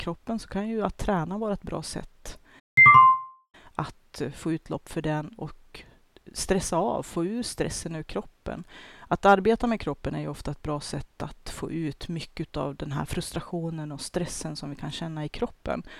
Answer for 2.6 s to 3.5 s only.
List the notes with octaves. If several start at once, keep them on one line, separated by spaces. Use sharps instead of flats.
C7
D6
C6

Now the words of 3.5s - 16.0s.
att få utlopp för den och stressa av, få ur stressen ur kroppen. Att arbeta med kroppen är ju ofta ett bra sätt att få ut mycket av den här frustrationen och stressen som vi kan känna i kroppen